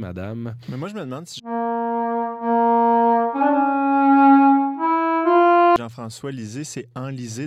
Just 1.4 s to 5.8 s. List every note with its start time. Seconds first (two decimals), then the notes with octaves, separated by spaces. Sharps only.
1.42 A#3
2.39 A#3
3.34 C#4
3.42 D4
3.50 C#4
4.77 E4
5.25 F4